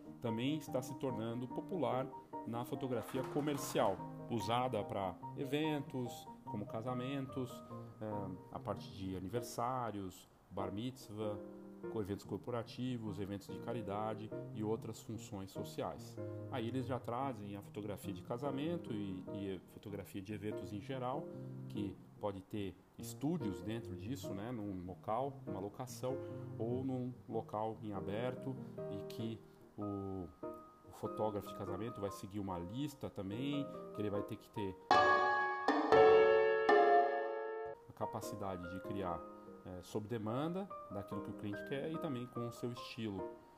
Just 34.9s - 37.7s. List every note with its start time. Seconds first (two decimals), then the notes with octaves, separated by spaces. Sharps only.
34.91 F#4 D5 G#5 C#6 G#6
35.68 D4 D#4
35.92 F#3 A4 C#5
36.69 F4 G#4 D5